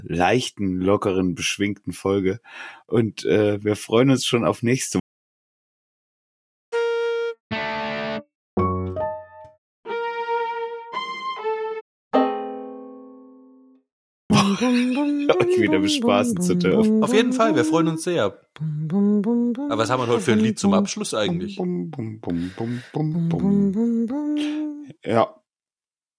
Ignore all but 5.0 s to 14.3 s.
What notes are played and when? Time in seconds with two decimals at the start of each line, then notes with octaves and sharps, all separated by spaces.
6.73 A#4
7.53 A3 D4
8.57 F#2 C#6
8.96 D#5 A5
9.87 A#4
10.93 C6
11.40 A4
12.13 A3 C4 G#4 B4 D#5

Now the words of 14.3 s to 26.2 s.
Woche, euch wieder bespaßen zu dürfen. Auf jeden Fall, wir freuen uns sehr. Aber was haben wir heute für ein Lied zum Abschluss eigentlich? Ja.